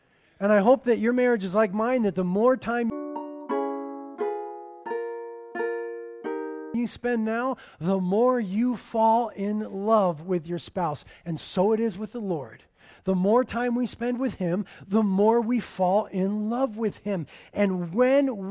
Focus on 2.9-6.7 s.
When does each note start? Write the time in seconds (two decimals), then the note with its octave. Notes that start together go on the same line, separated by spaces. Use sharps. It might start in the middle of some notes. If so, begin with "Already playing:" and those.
Already playing: D4 F#4
3.16 A#5
3.49 C#4 E4 G#4 B5
4.18 F4 G#4 B4
4.86 F4 A#4 A#5
5.55 F4 A#4
6.24 D#4 G4 A#4